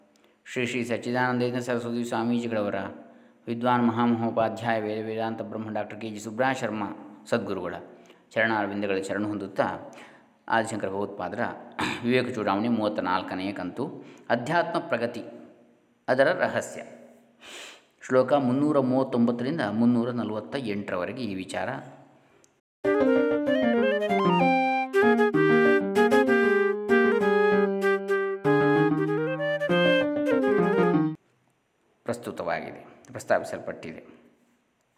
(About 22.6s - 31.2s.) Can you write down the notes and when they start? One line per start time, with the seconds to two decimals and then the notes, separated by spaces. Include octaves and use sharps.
22.84 D4 G4
22.94 G#4
23.00 C4
23.06 A#4
23.16 D4
23.31 D4
23.47 C4 D5
23.55 D#5
23.62 A#3 D5
23.74 G#3 A#4
23.83 C5
23.92 D5
24.00 D#5
24.09 G3 F5
24.19 C6
24.25 F3 A#5
24.40 C4 G5
24.94 G4
25.02 A#3 G#4
25.18 G#4
25.33 D#3 G4
25.49 A#3
25.65 D4
25.81 G3
25.96 A#3 G#4
26.11 C4 G#4
26.27 A#3 G4
26.43 G#3
26.89 A#3 G4
27.04 G#3
27.12 A#4
27.20 G3 G#4
27.52 G3
27.82 G4
28.08 G4
28.45 D3 G#4
28.60 D3
28.76 D#3
28.91 D#3
28.97 G4
29.07 G#4
29.18 A#4
29.27 C5
29.38 D5
29.60 D5
29.69 F3 C5
29.85 D4
30.01 D4
30.16 D4
30.26 C5
30.31 C4 A#4
30.42 G#4
30.47 G#3 G4
30.58 F3
30.63 G3 G#4
30.73 A#4
30.78 F3
30.83 G#4
30.94 D#3